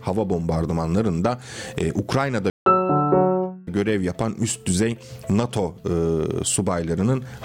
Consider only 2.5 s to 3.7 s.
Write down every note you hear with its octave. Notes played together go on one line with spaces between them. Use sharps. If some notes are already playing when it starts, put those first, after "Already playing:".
F#3 E6
D3
F#3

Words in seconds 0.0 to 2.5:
hava bombardımanlarında Ukrayna'da